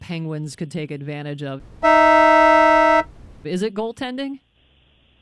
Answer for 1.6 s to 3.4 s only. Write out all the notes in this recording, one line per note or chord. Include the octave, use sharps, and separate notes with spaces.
D#4 E5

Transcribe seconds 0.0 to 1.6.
Penguins could take advantage of?